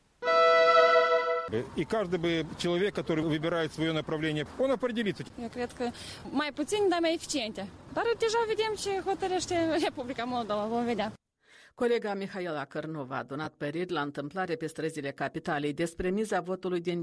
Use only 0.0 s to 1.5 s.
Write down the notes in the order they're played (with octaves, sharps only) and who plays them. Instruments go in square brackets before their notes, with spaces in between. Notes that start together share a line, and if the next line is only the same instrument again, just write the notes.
[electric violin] B4 E5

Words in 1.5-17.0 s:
бы. И каждый бы человек, который выбирает свое направление, он определится. Eu cred că mai puțin, dar mai eficiente. Dar deja vedem ce hotărăște Republica Moldova, vom vedea. Colega Mihaela Cărnova a adunat păreri la întâmplare pe străzile capitalei despre miza votului din